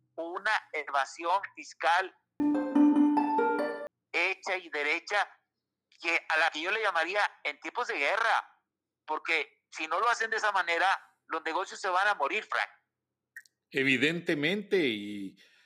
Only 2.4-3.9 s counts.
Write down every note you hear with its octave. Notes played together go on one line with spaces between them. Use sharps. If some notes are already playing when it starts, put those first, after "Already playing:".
Already playing: D4
C5
D4
D4
A5
A#4
D5